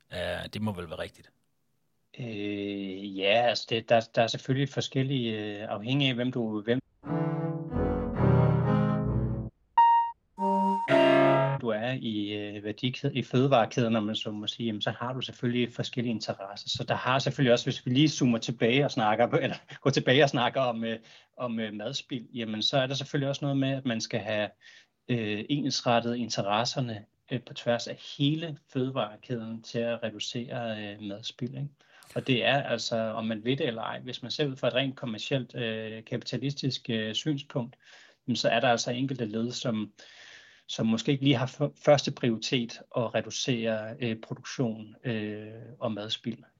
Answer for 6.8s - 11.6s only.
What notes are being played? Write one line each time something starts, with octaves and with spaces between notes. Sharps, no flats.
D3 E3
F#1 E2 B3
F2 B2 D#3 F#3 G3
D#3 G#3 C4
B1 A2
A#5
G3 A#5
C#3 G3 C#4 F4 D#5 E5 A#5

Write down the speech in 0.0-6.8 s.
Ja, det må vel være rigtigt. Øh, ja, altså det, der, der er selvfølgelig forskellige, øh, afhængig af hvem du, hvem